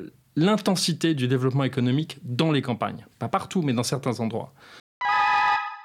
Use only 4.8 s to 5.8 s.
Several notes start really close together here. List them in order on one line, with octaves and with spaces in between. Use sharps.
B5 G#5 D#6 A5